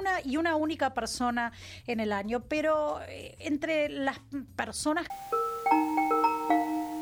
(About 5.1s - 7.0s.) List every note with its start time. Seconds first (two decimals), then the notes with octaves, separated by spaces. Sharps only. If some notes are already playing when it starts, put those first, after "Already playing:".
Already playing: G5
5.32 A#4
5.66 G5
5.71 D#4 A#5
5.97 G5
6.11 A#4
6.24 A#5
6.49 D#4 F5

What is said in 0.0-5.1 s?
una, y una única persona en el año. Pero eh, entre las personas